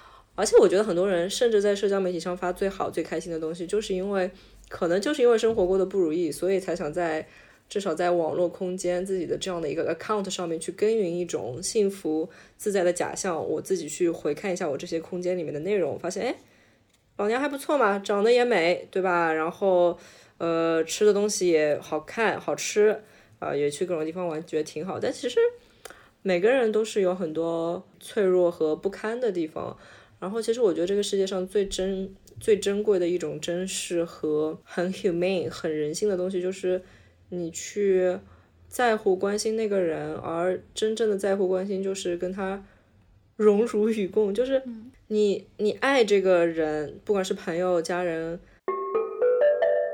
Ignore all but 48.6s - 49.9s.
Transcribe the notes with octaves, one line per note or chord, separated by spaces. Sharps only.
G4
A4
B4
D5
E5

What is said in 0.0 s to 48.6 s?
而且我觉得很多人甚至在社交媒体上发最好、最开心的东西，就是因为可能就是因为生活过得不如意，所以才想在 至少在网络空间自己的这样的一个 account 上面去耕耘一种幸福自在的假象。我自己去回看一下我这些空间里面的内容，发现哎，老娘还不错嘛，长得也美，对吧？然后呃，吃的东西也好看好吃啊、也去各种地方玩，觉得挺好。但其实每个人都是有很多脆弱和不堪的地方。然后，其实我觉得这个世界上最真、最珍贵的一种珍视和很 humane、很人性的东西，就是 你去在乎、关心那个人，而真正的在乎、关心，就是跟他荣辱与共，就是你你爱这个人，不管是朋友、家人、